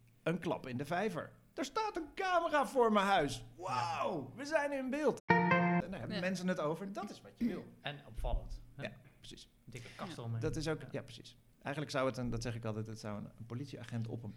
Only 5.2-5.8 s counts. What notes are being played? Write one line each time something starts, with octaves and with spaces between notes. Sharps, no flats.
F3 A#4
F3 C5